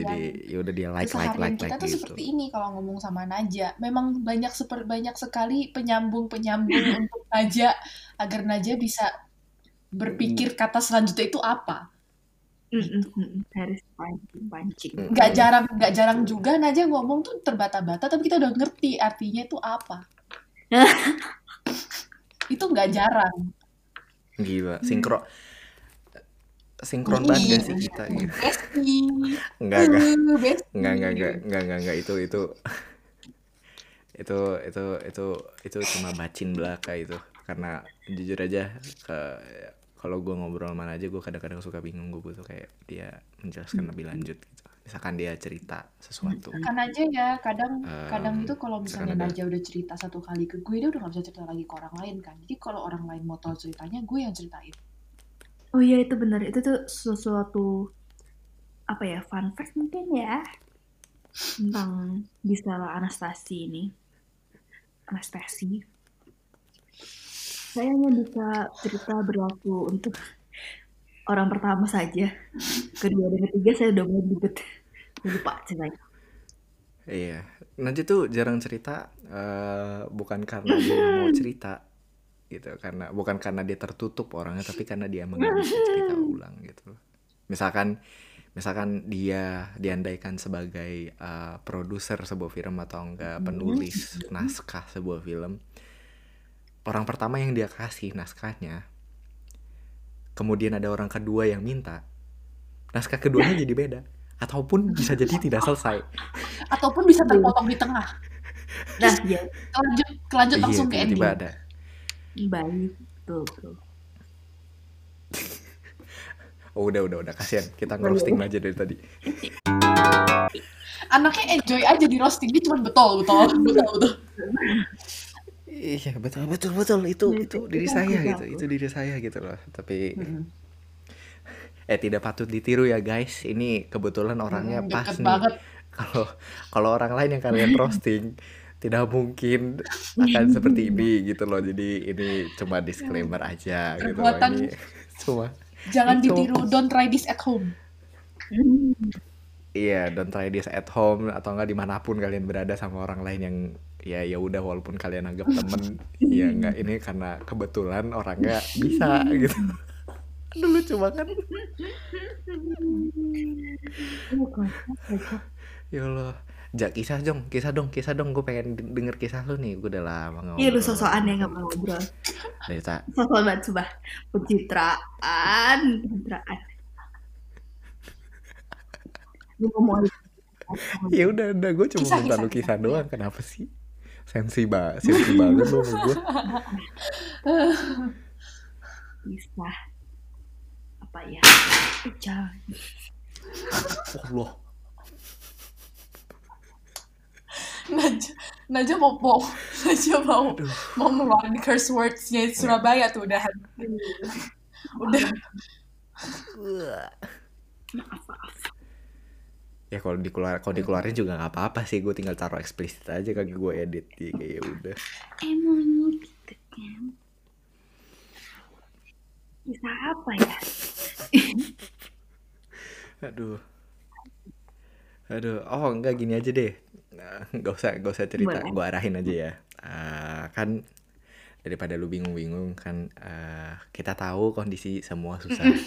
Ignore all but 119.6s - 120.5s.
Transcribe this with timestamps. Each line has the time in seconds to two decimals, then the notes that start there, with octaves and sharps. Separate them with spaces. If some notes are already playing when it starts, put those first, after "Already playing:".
119.66 G2
119.81 E4 G#4
119.96 G3 G4 A#4
120.04 B4
120.12 G4 A#4
120.27 B3 C#5 E5